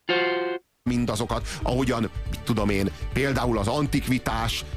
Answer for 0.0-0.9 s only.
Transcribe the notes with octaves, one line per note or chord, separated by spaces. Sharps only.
F4 F#4 C5